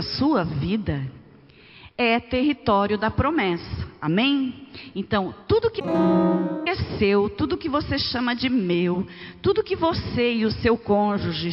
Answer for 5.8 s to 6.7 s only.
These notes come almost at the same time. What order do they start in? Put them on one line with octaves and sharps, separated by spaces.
C#4 F3 E4 F#3 D#4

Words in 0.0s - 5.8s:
à sua vida é território da promessa. Amém? Então, tudo que